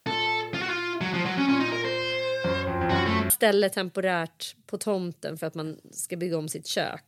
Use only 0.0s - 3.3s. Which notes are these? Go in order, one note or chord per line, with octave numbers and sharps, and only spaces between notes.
A#2 A4
F4
F#4
F4
F#3
F3
F#3
C#4
A#2 C#4
D#4
A#4
C5
F#2
F2
F2
F#2 F#4
A3